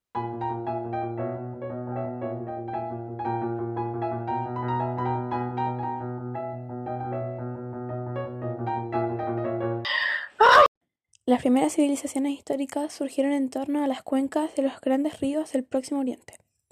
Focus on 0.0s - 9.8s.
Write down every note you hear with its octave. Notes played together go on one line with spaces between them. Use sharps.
A#2 G#5 B5
A#2
G5 A#5
A#2
A#2 E5 G#5
A#2
D#5 G5
A#2
B2 C#5 E5
B2
B2
C#5
B2 D#5
B2 G5
C#5 E5
B2
A#2 C#5 E5
A#2
D#5 G5
A#2
G5
A#2 E5 G#5
A#2
A#2
G#5
A#2 G5 A#5
A#2
A#2
A#2 G#5 B5
A#2
E5 G#5
A#2
B2 G5 A#5
B2
B5
B2
A#5
B2 E5 G#5
B2 B5
G5 A#5
B2
B2 G#5 B5
B2
G5 A#5
B2
G#5
B2 G5 A#5
B2
B2
B2 E5 G#5
B2
B2
B2 D#5 G5
B2 G5
C#5 E5
B2
B2
B2
B2
B2 D#5
B2
C#5
B2
A#2 D#5
A#2
G5 A#5
A#2
A#2 E5 G#5
A#2
D#5 G5
A#2
D#5
A#2 C#5 E5
A#2 C#5